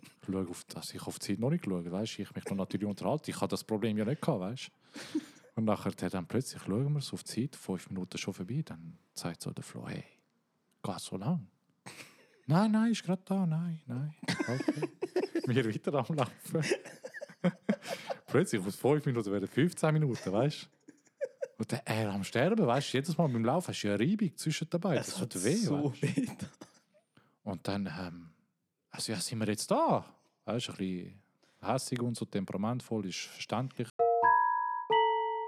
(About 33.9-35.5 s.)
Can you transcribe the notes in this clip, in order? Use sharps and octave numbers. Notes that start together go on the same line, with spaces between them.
A#4 F5
A#5 B5 G#6
A4 A5 A#5 B6 F#7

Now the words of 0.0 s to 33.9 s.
Ich schaue auf, also ich habe auf die Zeit noch nicht geschaut, weißt? Ich mich noch natürlich unterhalten. Ich hatte das Problem ja nicht gehabt, weißt? Und nachher dann plötzlich schauen wir so auf die Zeit, fünf Minuten schon vorbei. Dann sagt so der Flo, hey, geht so lang? nein, nein, ist gerade da, nein, nein. Okay. wir weiter am Laufen. plötzlich aus fünf Minuten werden 15 Minuten, weißt? Und dann, er am Sterben, weißt du, jedes Mal beim Laufen hast du ja eine Reibung zwischen dabei. Das tut weh, so weh. Und dann, ähm, also ja, sind wir jetzt da? Weißt du, ein bisschen hässig und so temperamentvoll, ist verständlich.